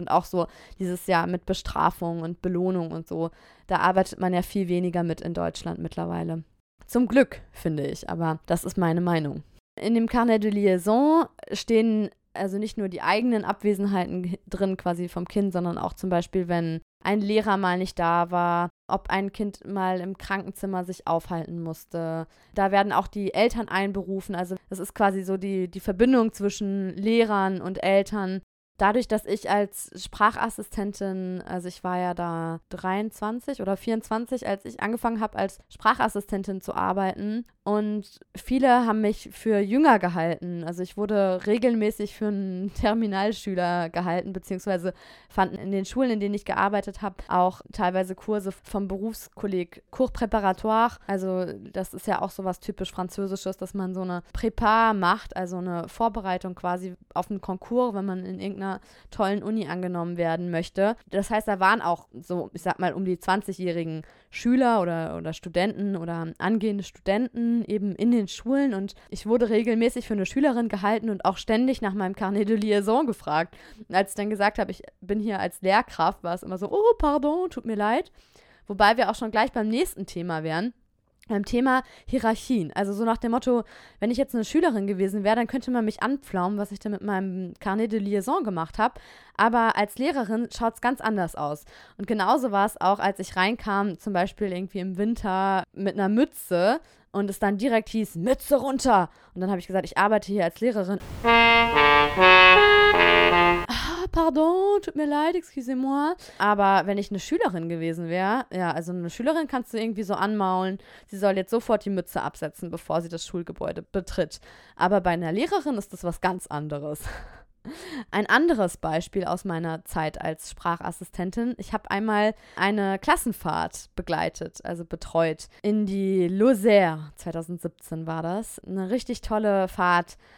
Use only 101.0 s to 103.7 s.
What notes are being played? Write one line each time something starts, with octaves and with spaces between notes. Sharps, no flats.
A#3
D3
F#3
G#4
F2
F3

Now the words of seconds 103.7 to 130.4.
Ah, pardon, tut mir leid, excusez-moi. Aber wenn ich eine Schülerin gewesen wäre, ja, also eine Schülerin kannst du irgendwie so anmaulen, sie soll jetzt sofort die Mütze absetzen, bevor sie das Schulgebäude betritt. Aber bei einer Lehrerin ist das was ganz anderes. Ein anderes Beispiel aus meiner Zeit als Sprachassistentin. Ich habe einmal eine Klassenfahrt begleitet, also betreut, in die Lozère. 2017 war das. Eine richtig tolle Fahrt